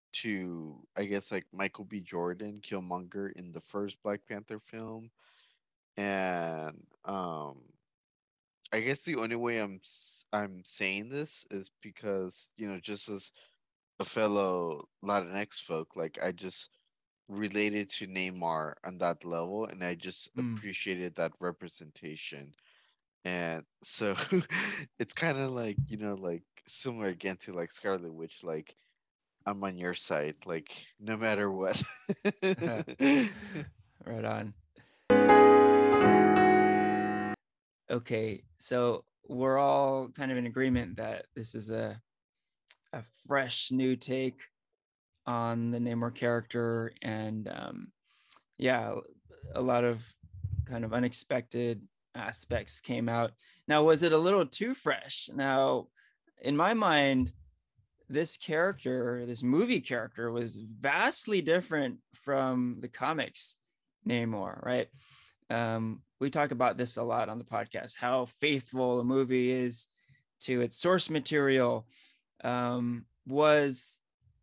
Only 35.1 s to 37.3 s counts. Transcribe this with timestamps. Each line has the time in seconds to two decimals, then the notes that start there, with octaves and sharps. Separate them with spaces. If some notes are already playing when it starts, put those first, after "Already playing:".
Already playing: G#2 G#3 B3 C#4 B4
35.29 G#3 G#4
35.92 G#4
36.00 G#2 E3 G#3 F#4
36.36 F#4